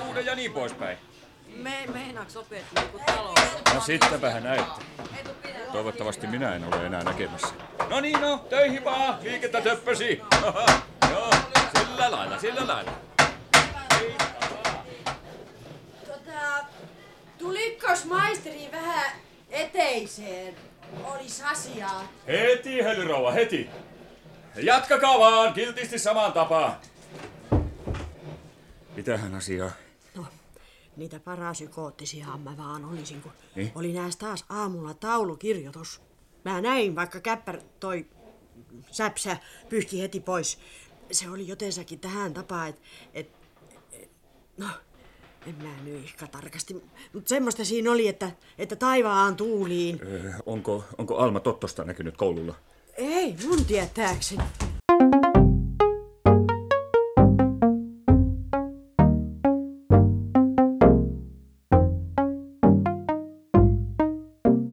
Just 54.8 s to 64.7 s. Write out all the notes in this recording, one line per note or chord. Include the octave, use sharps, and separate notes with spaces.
F4
C4
C#4
F4
G1 F2 C3 G3 G4
G#4
G2 G3 A#3 G#4
A#4
C#5
A#4
A#1 G#2 D#3 G3 C4
C4
A#3
G1 F2 C#3 C4
C#4
D#2 D#3 G3 A#3 D#4
C#4
G1 G2 D#3 G3 A#3
C4
C4
C2 C3 F3 G#3 A#3
G1 F2 D#3 C4
C#4
G2 D#3 G3 A#3 C#4
F4
D#4
A#1 G#2 G3 F4
D#4
C3 G3 A#3